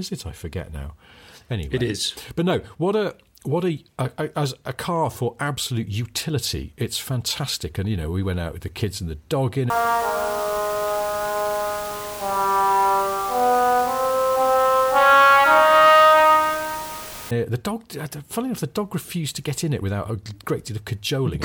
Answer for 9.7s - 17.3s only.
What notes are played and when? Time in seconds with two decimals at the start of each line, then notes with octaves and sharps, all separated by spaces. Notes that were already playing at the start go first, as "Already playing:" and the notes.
Already playing: A#3
10.03 G#3
12.21 G3
13.30 B3
13.85 C4
14.38 C4
14.93 C#4
15.47 D#4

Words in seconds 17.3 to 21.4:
it. The dog, funny enough, the dog refused to get in it without a great deal of cajoling.